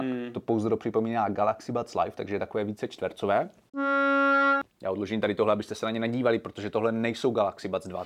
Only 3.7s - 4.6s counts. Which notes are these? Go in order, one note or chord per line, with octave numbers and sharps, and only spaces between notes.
C#4